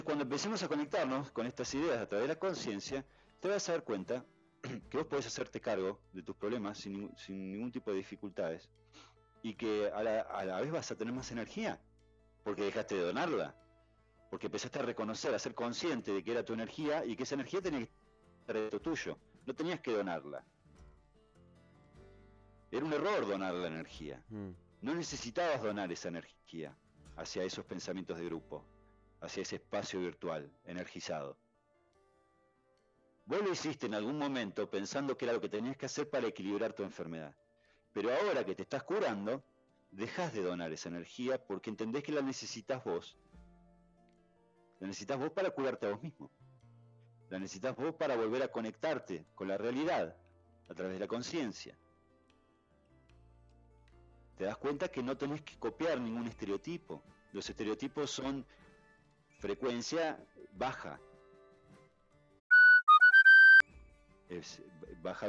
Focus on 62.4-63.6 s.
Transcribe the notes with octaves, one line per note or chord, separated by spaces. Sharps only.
F#6
D#6
F#6
G6
G6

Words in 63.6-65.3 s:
baja